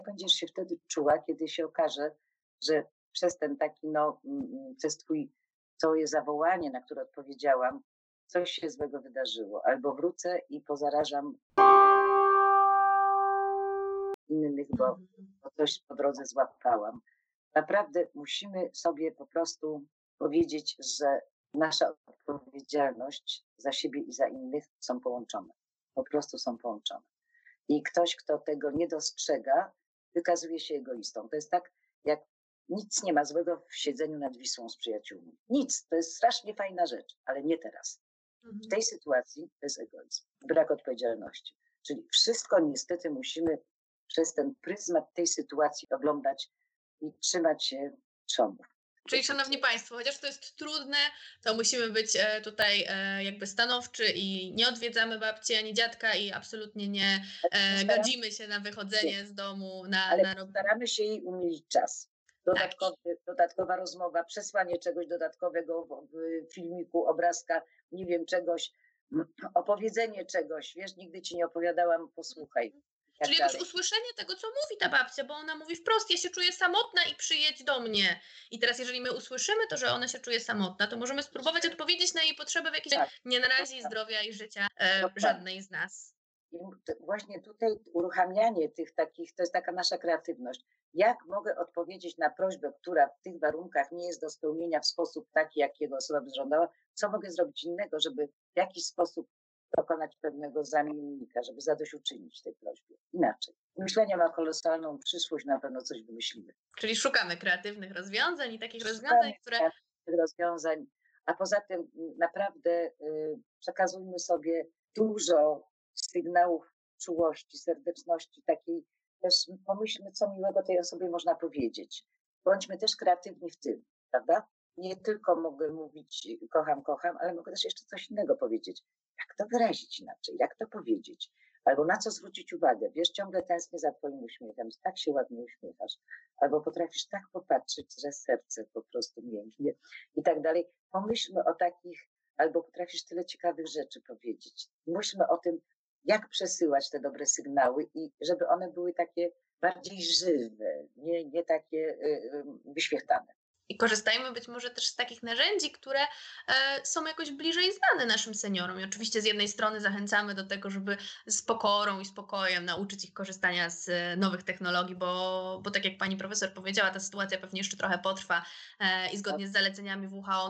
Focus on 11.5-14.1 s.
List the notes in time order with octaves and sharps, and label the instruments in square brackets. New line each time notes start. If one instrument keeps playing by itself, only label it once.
[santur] G4 C6 C#6 D#6